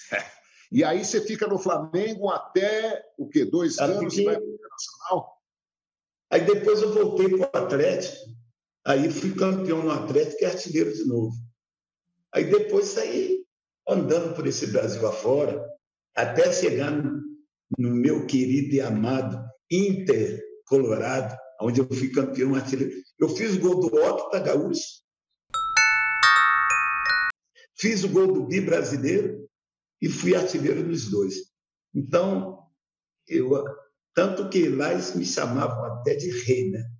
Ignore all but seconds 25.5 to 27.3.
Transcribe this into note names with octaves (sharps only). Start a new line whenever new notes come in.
E6
A5 F#6 A6 C#7 E7
C#6 D#6 F6 G6 A6 A#6
E6
D#7
F#6 A#6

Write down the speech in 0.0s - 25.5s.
e aí você fica no Flamengo até o quê? Dois anos? Que... Vai para o Internacional? Aí depois eu voltei para o Atlético, aí fui campeão no Atlético e artilheiro de novo. Aí depois saí andando por esse Brasil afora, até chegar no, no meu querido e amado Inter Colorado, onde eu fui campeão artilheiro. Eu fiz o gol do Octa Gaúcho,